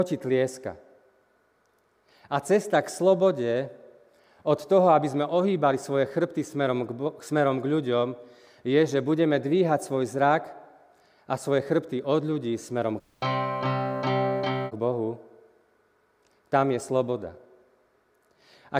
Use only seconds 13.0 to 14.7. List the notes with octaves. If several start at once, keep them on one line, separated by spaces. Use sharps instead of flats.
C3 G3 C4
C3 G3
C3 G3
C3 G3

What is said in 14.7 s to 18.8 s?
k Bohu, tam je sloboda. A